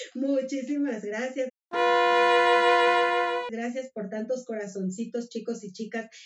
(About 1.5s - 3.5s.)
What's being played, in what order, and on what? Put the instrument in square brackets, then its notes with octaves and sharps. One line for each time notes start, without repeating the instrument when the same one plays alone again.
[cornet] F4 [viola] B4